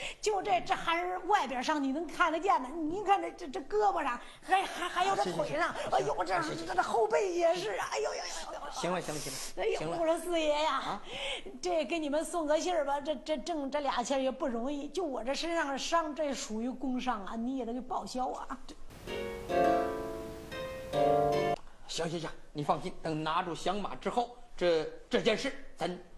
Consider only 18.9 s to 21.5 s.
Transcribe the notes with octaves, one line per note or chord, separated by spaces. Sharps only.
G#3 F#4 A#4 C#5
F3 A3 C#4 G4
E4 C#6
C5 D#5 C6
D3 G3 A#3 C#4
G3 F4 A4 C6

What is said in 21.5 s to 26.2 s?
行行行，你放心，等拿住响马之后，这这件事咱